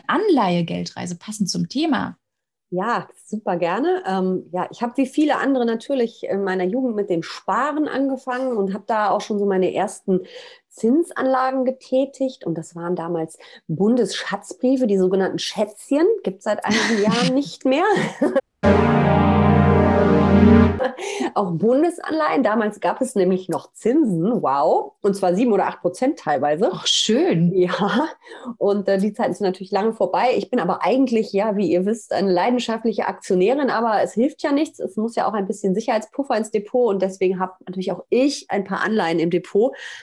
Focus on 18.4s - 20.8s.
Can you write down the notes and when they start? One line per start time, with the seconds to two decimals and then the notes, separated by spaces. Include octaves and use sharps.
18.63 F2 D3 G3 G#3 A#3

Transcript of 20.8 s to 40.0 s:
auch Bundesanleihen, damals gab es nämlich noch Zinsen, wow, und zwar sieben oder acht Prozent teilweise. Ach, schön. Ja, und äh, die Zeiten sind natürlich lange vorbei. Ich bin aber eigentlich, ja, wie ihr wisst, eine leidenschaftliche Aktionärin, aber es hilft ja nichts. Es muss ja auch ein bisschen Sicherheitspuffer ins Depot und deswegen habe natürlich auch ich ein paar Anleihen im Depot.